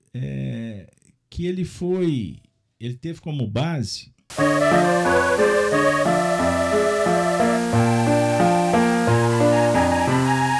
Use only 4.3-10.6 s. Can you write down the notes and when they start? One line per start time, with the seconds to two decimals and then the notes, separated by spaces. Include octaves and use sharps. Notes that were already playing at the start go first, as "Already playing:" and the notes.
4.38 D3 C#5 D#5
4.60 D5 E5
4.71 F3 D#5
4.82 C5 D5
5.05 F2 B4 C#5
5.38 G#3 C5 D5
5.72 D3 C#5 D#5
6.05 F3 D5 E5
6.39 F2
6.72 G#3
7.06 F3
7.40 A#3
7.73 A#2 G5 A5
8.07 D4
8.40 F3
8.73 A#3
9.07 A#2 G#5 A#5
9.29 A5 B5
9.40 D4
9.51 G#5 A#5
9.74 F2 G#5 A#5
9.91 G#5 A#5
10.07 C3 A5 B5
10.25 G#5 A#5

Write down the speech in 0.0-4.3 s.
é, que ele foi, ele teve como base